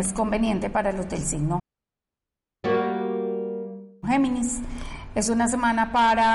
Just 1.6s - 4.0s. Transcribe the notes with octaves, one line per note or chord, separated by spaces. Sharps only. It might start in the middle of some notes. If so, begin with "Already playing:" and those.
G3 A#3 F#4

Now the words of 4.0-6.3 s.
Géminis. Es una semana para